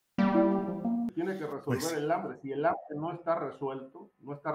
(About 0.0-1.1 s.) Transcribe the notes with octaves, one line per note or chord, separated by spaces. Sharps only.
G3 A#3
E4
G4
F3
A#3